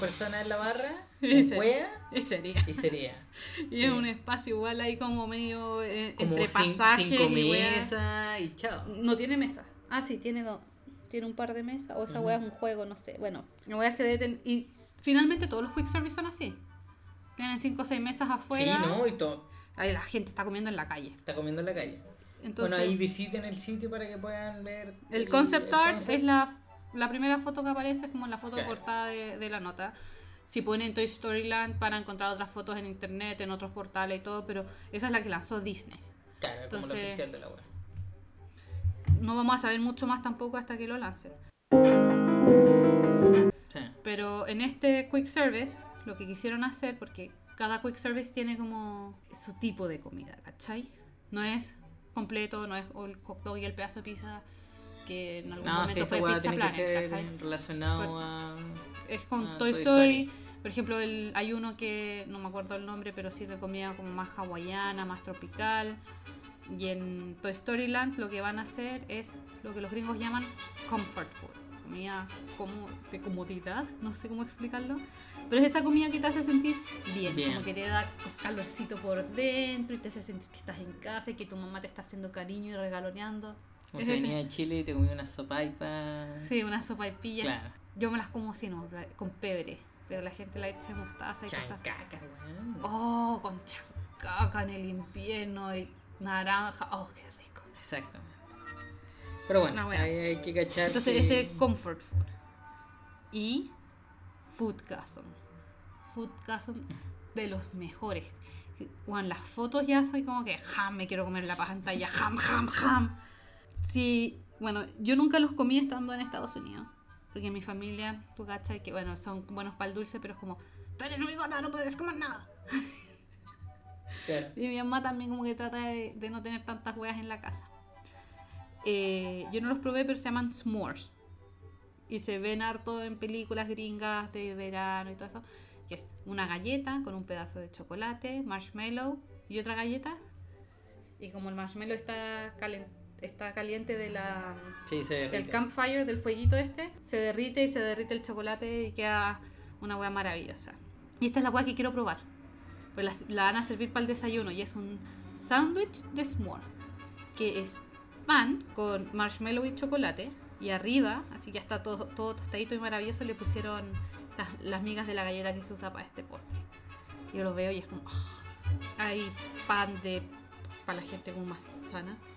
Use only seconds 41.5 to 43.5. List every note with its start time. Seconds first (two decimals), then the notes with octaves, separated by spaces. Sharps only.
41.71 D#3 C4
41.91 G#3
42.10 G#3
42.28 E4
42.41 C4
42.47 D#3 B3
42.66 D#3
42.84 E4
43.03 G#3
43.21 A#2 G3